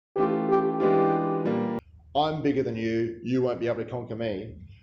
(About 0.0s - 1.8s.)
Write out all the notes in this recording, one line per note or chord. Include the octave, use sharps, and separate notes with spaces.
E3 A3 C#4 F4 G4
G4
E3 G#3 B3 D4 F4 G4
A#2 G3 A#3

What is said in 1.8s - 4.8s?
I'm bigger than you, you won't be able to conquer me.